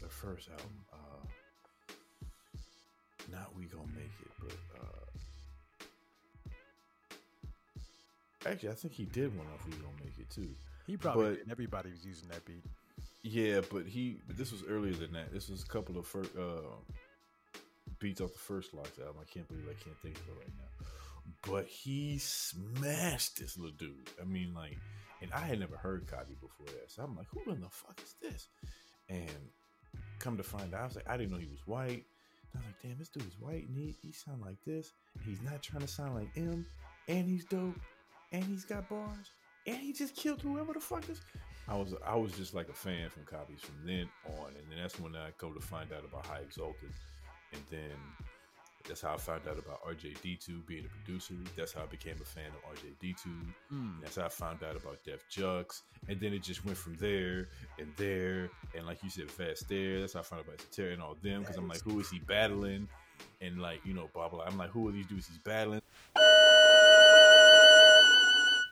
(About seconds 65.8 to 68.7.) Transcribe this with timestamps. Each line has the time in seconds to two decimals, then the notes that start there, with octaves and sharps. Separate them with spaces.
66.18 D#5 F#6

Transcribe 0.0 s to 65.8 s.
The first album. Uh, not we gonna make it, but uh, actually, I think he did one off we gonna make it too. He probably But- did. Everybody was using that beat. Yeah, but he but this was earlier than that. This was a couple of first uh, beats off the first Locks album. I can't believe I can't think of it right now. But he smashed this little dude. I mean, like, and I had never heard Copy before that, so I'm like, who in the fuck is this? And come to find out, I was like, I didn't know he was white. And I was like, damn, this dude is white, and he he sound like this. And he's not trying to sound like him, and he's dope, and he's got bars, and he just killed whoever the fuck this. I was I was just like a fan from copies from then on, and then that's when I go to find out about High Exalted, and then that's how I found out about RJD2 being a producer. That's how I became a fan of RJD2. Mm. That's how I found out about Def Jux, and then it just went from there and there, and like you said, Vast Aire. That's how I found out about Esoteric and all them because I'm like, who is he battling? And like you know, blah blah. I'm like, who are these dudes he's battling?